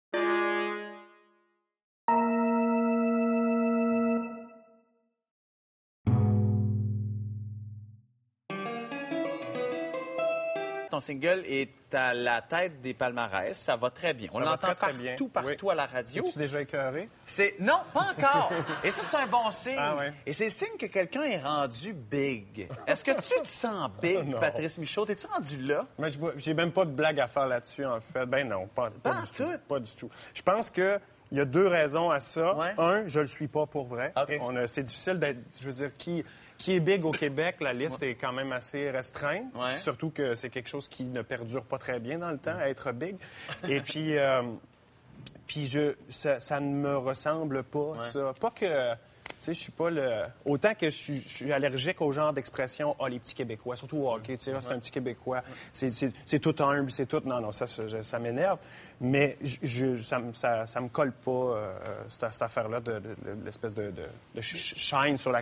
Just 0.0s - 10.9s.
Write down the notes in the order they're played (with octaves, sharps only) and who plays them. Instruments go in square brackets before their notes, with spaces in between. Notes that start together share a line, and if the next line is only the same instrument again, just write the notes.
[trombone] G#3 [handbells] F4 [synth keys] D5
[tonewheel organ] A#3 E5 [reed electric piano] A#5
[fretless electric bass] G#2 B2
[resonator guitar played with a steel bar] G3
A#3
C#4
E4
C#5
B2
B3
E4
C5
E5
G4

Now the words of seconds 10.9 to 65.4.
ton single, est à la tête des palmarès. Ça va très bien. On Ça l'entend partout, bien. partout Oui. à la radio. Es-tu déjà écœuré? C'est non, pas encore. Et ça c'est un bon signe. Ah ouais. Et c'est le signe que quelqu'un est rendu big. Est-ce que tu te sens big. Patrice Michaud? T'es-tu rendu là? Mais j'ai même pas de blague à faire là-dessus, en fait. Ben non, pas, pas Pas du tout. tout? Pas du tout. Je pense que Il y a deux raisons à ça. Ouais. Un, je le suis pas pour vrai. OK. On a- c'est difficile d'être. Je veux dire, qui, qui est big au Québec, la liste est quand même assez restreinte. Ouais. Surtout que c'est quelque chose qui ne perdure pas très bien dans le temps, être big. Et puis, euh, puis je, ça, ça ne me ressemble pas, ça. Pas que. Sais, je suis pas le. Autant que je suis, allergique au genre d'expression, ah, les petits Québécois, surtout au hockey, tu sais, ah, c'est un petit Québécois, c'est- tout humble, c'est tout. Non, non, ça, ça, m'énerve. Mais je, ça, me- ça, ça me colle pas, euh, cette, cette affaire-là, de, de- de- l'espèce de, de, de sh- shine sur la